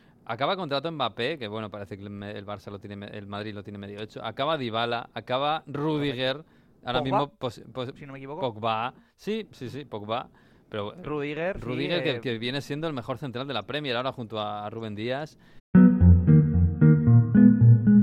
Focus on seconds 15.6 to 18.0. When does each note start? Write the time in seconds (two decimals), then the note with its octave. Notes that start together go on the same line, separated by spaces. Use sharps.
15.75 F#3 B3
16.01 F2
16.27 D#3 A#3
16.54 F2
16.81 D#3 A#3
17.07 A#2
17.35 G#3 B3
17.61 A#2
17.87 G#3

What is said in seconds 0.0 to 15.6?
Acaba contrato Mbappé, que bueno, parece que el, Barça lo tiene, el Madrid lo tiene medio hecho. Acaba Dybala, acaba Rudiger, ahora Pogba, mismo pos- pos- si no me equivoco. Pogba, sí, sí, sí, Pogba. Pero Rudiger, sí, Rudiger, que, eh, que viene siendo el mejor central de la Premier ahora junto a Rubén Díaz.